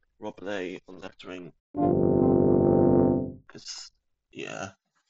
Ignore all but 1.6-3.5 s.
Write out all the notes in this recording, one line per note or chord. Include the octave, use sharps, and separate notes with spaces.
G1 F2 C3 F3 D4 F4
C4
C4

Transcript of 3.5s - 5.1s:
It's yeah,